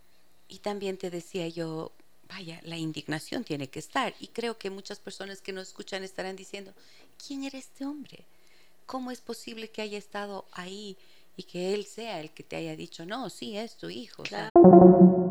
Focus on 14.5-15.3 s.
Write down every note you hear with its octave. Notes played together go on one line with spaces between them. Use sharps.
F4
F#3
F4
F#3